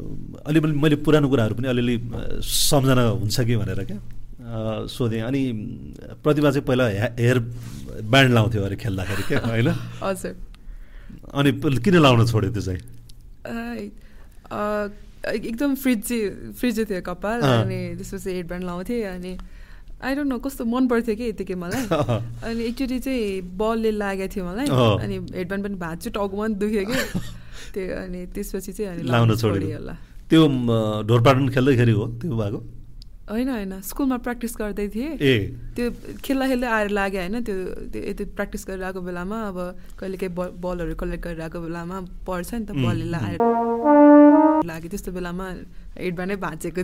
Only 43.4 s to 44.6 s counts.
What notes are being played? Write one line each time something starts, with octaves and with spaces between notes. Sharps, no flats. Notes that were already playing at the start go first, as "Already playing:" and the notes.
Already playing: A#3
D4
D#4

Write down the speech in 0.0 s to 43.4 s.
अलिअलि मैले पुरानो कुराहरू पनि अलिअलि सम्झना हुन्छ कि भनेर क्या? सोधेँ। अनि प्रतिभा चाहिँ पहिला हेयर ब्यान्ड लाउँथ्यो अरे खेल्दाखेरि क्या होइन? हजुर। अनि किन लाउन छोड्यो त्यो चाहिँ? एकदम फ्रिजी फ्रिजी थियो कपाल। अनि त्यसपछि हेडब्यान्ड लाउँथेँ अनि आई डोन्ट नो कस्तो मन पर्थ्यो कि यतिकै मलाई। अनि एकचोटि चाहिँ बलले लागेको थियो मलाई। अनि हेडब्यान्ड पनि भाँच्यो टाउकोमा पनि दुख्यो कि। त्यो अनि त्यसपछि चाहिँ अनि लाउन छोड्यो होला। त्यो ढोरपाटन खेल्दैखेरि हो त्यो भएको? होइन होइन। स्कुलमा प्र्याक्टिस गर्दै थिएँ। ए। त्यो खेल्दा खेल्दै आएर लाग्यो होइन। त्यो त्यो यति प्र्याक्टिस गरिरहेको बेलामा अब कहिलेकाहीँ बल बलहरू कलेक्ट गरिरहेको बेलामा पर्छ नि त बलले। आएर